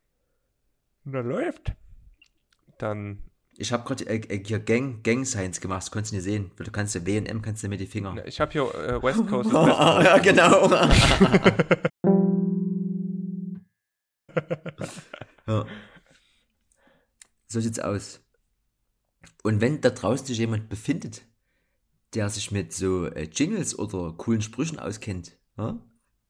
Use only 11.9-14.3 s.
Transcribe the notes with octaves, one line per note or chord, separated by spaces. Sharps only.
F3 G3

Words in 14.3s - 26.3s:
ja. So sieht's aus. Und wenn da draußen sich jemand befindet, der sich mit so äh, Jingles oder coolen Sprüchen auskennt, ja?